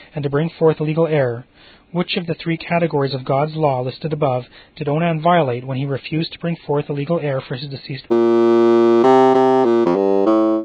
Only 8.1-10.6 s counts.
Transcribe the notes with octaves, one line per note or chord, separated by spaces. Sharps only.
A#2
C3
C3
A#2
F2
G2
A2